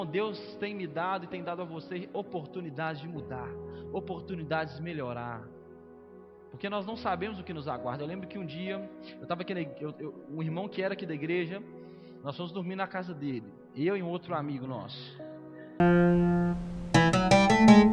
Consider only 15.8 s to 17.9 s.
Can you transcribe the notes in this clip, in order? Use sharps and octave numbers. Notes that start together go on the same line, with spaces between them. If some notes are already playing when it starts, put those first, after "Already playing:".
Already playing: F3
E3
F#3
G3
A3
G#3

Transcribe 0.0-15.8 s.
Deus tem me dado e tem dado a você oportunidades de mudar, oportunidades de melhorar. Porque nós não sabemos o que nos aguarda. Eu lembro que um dia, eu estava aqui, na, eu, eu, um irmão que era aqui da igreja, nós fomos dormir na casa dele. Eu e um outro amigo nosso.